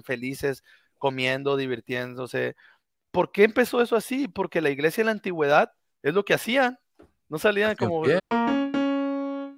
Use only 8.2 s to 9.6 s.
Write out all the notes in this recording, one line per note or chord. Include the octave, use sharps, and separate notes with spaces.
A#3
C#4
C#4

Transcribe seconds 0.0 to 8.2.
felices, comiendo, divirtiéndose. ¿Por qué empezó eso así? Porque la iglesia en la antigüedad es lo que hacían. No salían como.